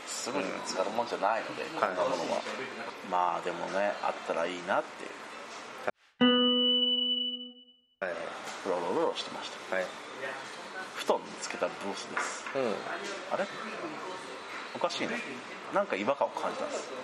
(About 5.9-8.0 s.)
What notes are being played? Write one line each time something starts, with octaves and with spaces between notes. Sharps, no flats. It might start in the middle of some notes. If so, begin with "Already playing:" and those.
B3 F#7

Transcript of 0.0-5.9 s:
すぐに見つかるもんじゃないので、こんなものは。まあでもねあったらいいなって。